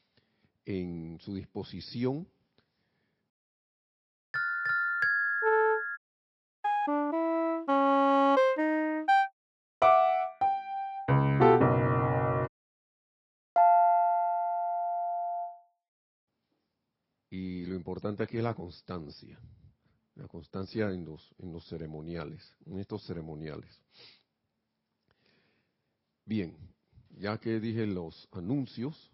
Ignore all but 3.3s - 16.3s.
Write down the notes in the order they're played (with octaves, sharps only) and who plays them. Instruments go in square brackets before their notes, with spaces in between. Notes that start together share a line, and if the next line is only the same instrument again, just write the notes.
[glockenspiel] F6 F#6 A6
F6 A6
G#6
[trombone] A4
[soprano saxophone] G#5
D4
E4
C#4
C5
D#4
G5
[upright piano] E5 F#5 D6
G5
C#2
B2 F4 G4 A4
F#1 B1
[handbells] F5 A5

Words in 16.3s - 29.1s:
y lo importante aquí es la constancia la constancia en los, en los ceremoniales, en estos ceremoniales. Bien, ya que dije los anuncios,